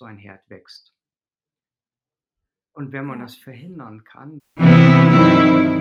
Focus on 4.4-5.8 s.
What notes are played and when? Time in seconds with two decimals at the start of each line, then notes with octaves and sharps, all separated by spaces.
4.60 C3 E3 B3 E4
5.10 G2 D#3 F#3 C4 E4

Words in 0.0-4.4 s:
ein Herd wächst. Und wenn man das verhindern kann